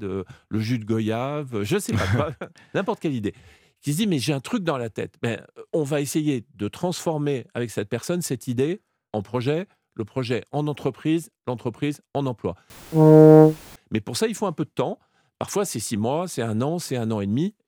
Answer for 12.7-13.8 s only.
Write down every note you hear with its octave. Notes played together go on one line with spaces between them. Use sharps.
D#3